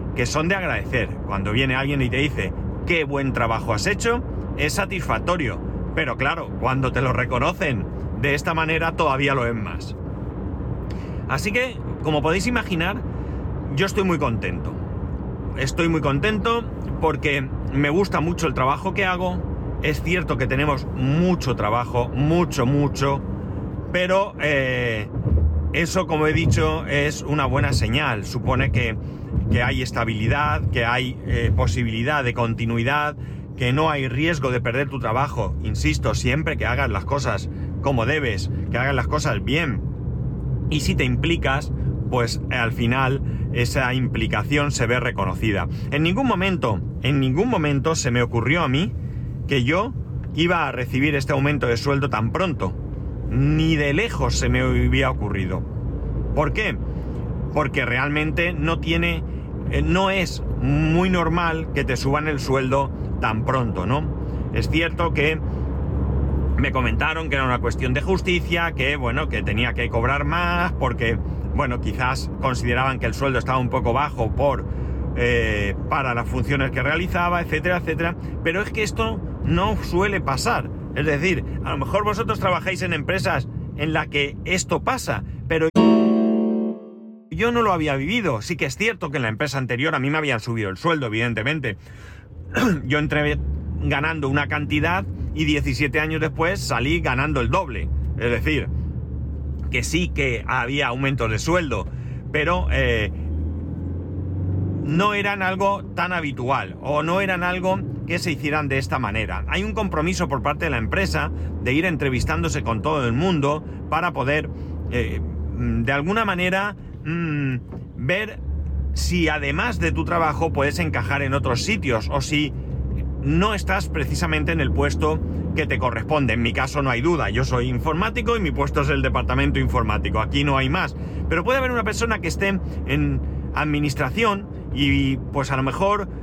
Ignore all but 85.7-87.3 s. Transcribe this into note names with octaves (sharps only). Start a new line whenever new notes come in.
G3 A3 E4 F#4 C5 A#5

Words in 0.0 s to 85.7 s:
que son de agradecer. Cuando viene alguien y te dice, qué buen trabajo has hecho, es satisfactorio. Pero claro, cuando te lo reconocen de esta manera todavía lo es más. Así que, como podéis imaginar, yo estoy muy contento. Estoy muy contento porque me gusta mucho el trabajo que hago. Es cierto que tenemos mucho trabajo, mucho, mucho pero eh, eso, como he dicho, es una buena señal. Supone que, hay estabilidad, que hay eh, posibilidad de continuidad, que no hay riesgo de perder tu trabajo. Insisto, siempre que hagas las cosas como debes, que hagas las cosas bien. Y si te implicas, pues al final esa implicación se ve reconocida. En ningún momento, en ningún momento se me ocurrió a mí que yo iba a recibir este aumento de sueldo tan pronto ni de lejos se me había ocurrido. ¿Por qué? Porque realmente no tiene, eh, no es muy normal que te suban el sueldo tan pronto, ¿no? Es cierto que me comentaron que era una cuestión de justicia, que bueno, que tenía que cobrar más, porque, bueno, quizás consideraban que el sueldo estaba un poco bajo por eh, para las funciones que realizaba, etcétera, etcétera. Pero es que esto no suele pasar. Es decir, a lo mejor vosotros trabajáis en empresas en la que esto pasa, pero